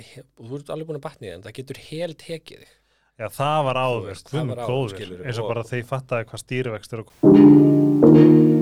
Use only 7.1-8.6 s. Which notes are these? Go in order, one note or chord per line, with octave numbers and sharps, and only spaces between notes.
D3 F3 G#3 D#4 G4
D#3 A#3 F4 A#4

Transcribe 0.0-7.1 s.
og þú ert alveg búin að batni en það getur hel tekið þig. Já, það var áður, það var áður, eins og bara þeir fattaði hvað stýrivextur og